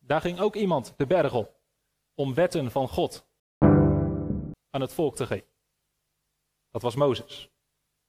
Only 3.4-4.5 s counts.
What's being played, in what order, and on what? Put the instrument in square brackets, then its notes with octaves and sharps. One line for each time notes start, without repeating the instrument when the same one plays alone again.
[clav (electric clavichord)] D2 G2 E3 G3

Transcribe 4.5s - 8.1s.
aan het volk te geven. Dat was Mozes.